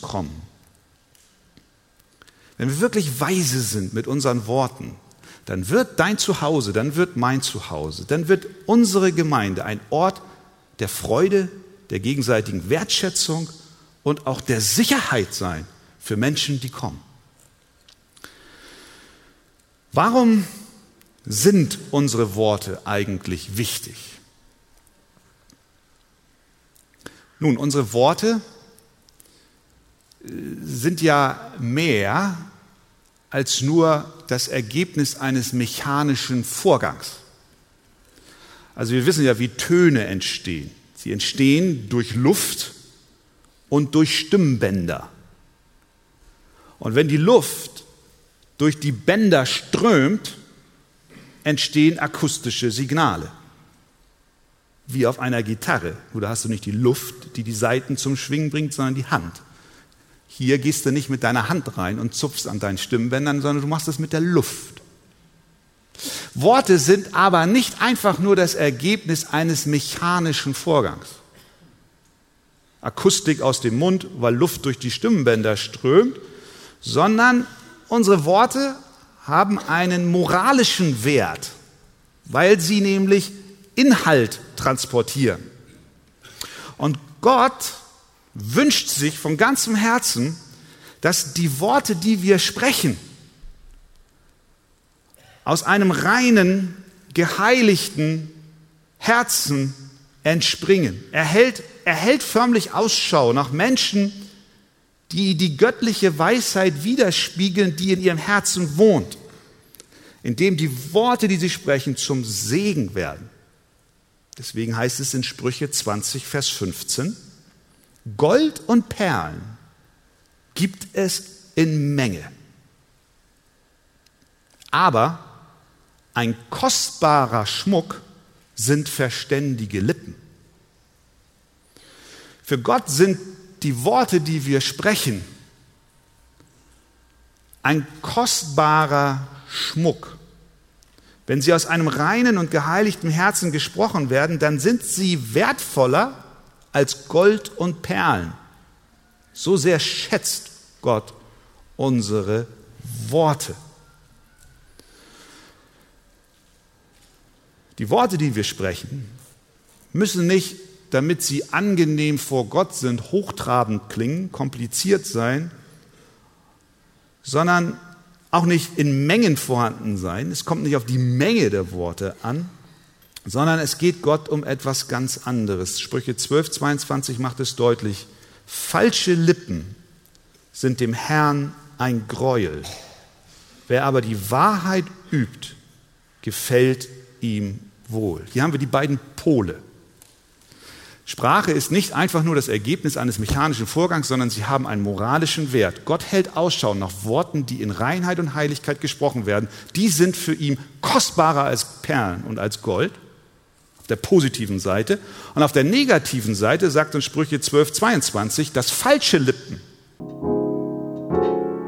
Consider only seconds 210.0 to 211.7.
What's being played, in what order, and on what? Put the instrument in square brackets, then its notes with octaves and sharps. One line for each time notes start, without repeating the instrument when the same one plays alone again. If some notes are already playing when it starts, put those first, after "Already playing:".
Already playing: [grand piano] C#3 F3 B3 D#4
C#3 F3 G#3 B3 D#4
F3 G#3 C#4 F#4 A4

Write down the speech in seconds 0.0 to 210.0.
kommen, wenn wir wirklich weise sind mit unseren Worten, dann wird dein Zuhause, dann wird mein Zuhause, dann wird unsere Gemeinde ein Ort der Freude, der gegenseitigen Wertschätzung und auch der Sicherheit sein für Menschen, die kommen. Warum sind unsere Worte eigentlich wichtig? Nun, unsere Worte äh, sind ja mehr als nur das Ergebnis eines mechanischen Vorgangs. Also wir wissen ja, wie Töne entstehen. Sie entstehen durch Luft und durch Stimmbänder. Und wenn die Luft durch die Bänder strömt, entstehen akustische Signale. Wie auf einer Gitarre. Nur da hast du nicht die Luft, die die Saiten zum Schwingen bringt, sondern die Hand. Hier gehst du nicht mit deiner Hand rein und zupfst an deinen Stimmbändern, sondern du machst es mit der Luft. Worte sind aber nicht einfach nur das Ergebnis eines mechanischen Vorgangs. Akustik aus dem Mund, weil Luft durch die Stimmbänder strömt, sondern unsere Worte haben einen moralischen Wert, weil sie nämlich Inhalt transportieren. Und Gott wünscht sich von ganzem Herzen, dass die Worte, die wir sprechen, aus einem reinen, geheiligten Herzen entspringen. Er hält, er hält förmlich Ausschau nach Menschen, die die göttliche Weisheit widerspiegeln, die in ihrem Herzen wohnt, indem die Worte, die sie sprechen, zum Segen werden. Deswegen heißt es in Sprüche 20, Vers 15, Gold und Perlen gibt es in Menge. Aber ein kostbarer Schmuck sind verständige Lippen. Für Gott sind die Worte, die wir sprechen, ein kostbarer Schmuck. Wenn sie aus einem reinen und geheiligten Herzen gesprochen werden, dann sind sie wertvoller als Gold und Perlen. So sehr schätzt Gott unsere Worte. Die Worte, die wir sprechen, müssen nicht, damit sie angenehm vor Gott sind, hochtrabend klingen, kompliziert sein, sondern auch nicht in Mengen vorhanden sein. Es kommt nicht auf die Menge der Worte an, sondern es geht Gott um etwas ganz anderes. Sprüche 12, 22 macht es deutlich. Falsche Lippen sind dem Herrn ein Greuel. Wer aber die Wahrheit übt, gefällt ihm wohl. Hier haben wir die beiden Pole. Sprache ist nicht einfach nur das Ergebnis eines mechanischen Vorgangs, sondern sie haben einen moralischen Wert. Gott hält Ausschau nach Worten, die in Reinheit und Heiligkeit gesprochen werden. Die sind für ihn kostbarer als Perlen und als Gold. Auf der positiven Seite. Und auf der negativen Seite sagt uns Sprüche 12, 22, dass falsche Lippen,